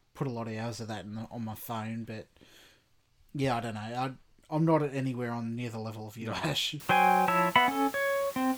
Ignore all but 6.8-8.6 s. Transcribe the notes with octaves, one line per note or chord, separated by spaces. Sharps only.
F#3 C5 G5 G#5
F3 E4 C#5 A5 E6
B3 E5 F#5 B5
C#4 A4
C#5
C4